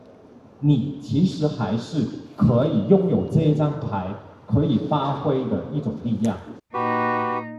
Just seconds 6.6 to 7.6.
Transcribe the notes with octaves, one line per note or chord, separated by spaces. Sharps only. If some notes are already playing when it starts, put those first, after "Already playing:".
A#2 D#4 F#4 G4 B4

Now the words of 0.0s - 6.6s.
你其实还是可以拥有这一张牌，可以发挥的一种力量。